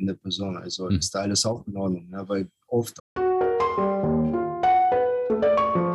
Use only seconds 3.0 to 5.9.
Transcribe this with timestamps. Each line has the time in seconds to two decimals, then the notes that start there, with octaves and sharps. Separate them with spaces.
3.16 F#4
3.41 A#4
3.60 C6
3.77 G3
4.03 D#2
4.33 F4
4.63 F#5
4.92 B4
5.30 A3
5.42 D5
5.57 C#6
5.75 F3